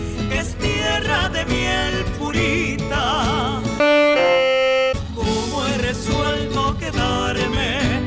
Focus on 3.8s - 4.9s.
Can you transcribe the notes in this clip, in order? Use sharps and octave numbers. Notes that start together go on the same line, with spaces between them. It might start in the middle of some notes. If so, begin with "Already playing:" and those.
Already playing: D4
C3 F3 C4